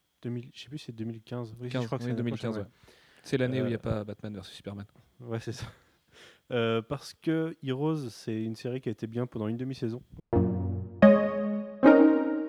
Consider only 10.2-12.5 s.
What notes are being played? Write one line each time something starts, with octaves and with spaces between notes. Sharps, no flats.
F#2 A#2
G#3 C#5 D#5
C4 C#4 D#4 A#4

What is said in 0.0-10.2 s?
2000, je sais plus c'est 2015. Oui, 15, je crois que oui, c'est 2015. 2015. ouais. C'est l'année où il n'y a pas Batman vs Superman. Ouais, c'est ça. Euh, parce que Heroes, c'est une série qui a été bien pendant une demi-saison,